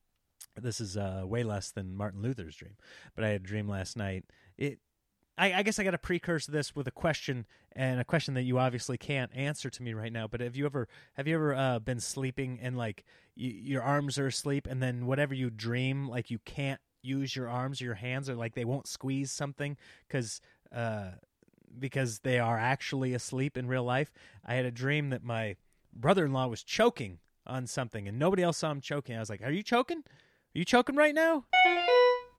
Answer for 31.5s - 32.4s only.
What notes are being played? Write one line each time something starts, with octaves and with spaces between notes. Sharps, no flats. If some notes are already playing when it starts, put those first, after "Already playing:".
F#5
F4
F5
B4